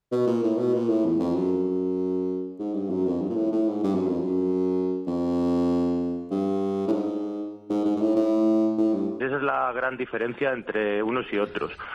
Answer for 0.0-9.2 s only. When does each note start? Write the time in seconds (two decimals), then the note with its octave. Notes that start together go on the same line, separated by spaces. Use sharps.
0.11 B2
0.27 A#2
0.43 A2
0.58 B2
0.74 A#2
0.89 A2
1.05 E2
1.20 F2
1.35 F#2
2.59 G#2
2.74 G2
2.90 F#2
3.06 F2
3.21 G2
3.29 A#2
3.36 A2
3.52 A2
3.68 G#2
3.83 G2
3.95 F#2
4.07 F2
4.19 F#2
5.07 F2
6.31 G2
6.88 A2
6.92 G#2
7.70 G#2
7.85 G#2
7.96 G#2
8.01 A2
8.16 A2
8.78 A2
8.93 G2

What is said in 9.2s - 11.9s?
Esa es la gran diferencia entre unos y otros.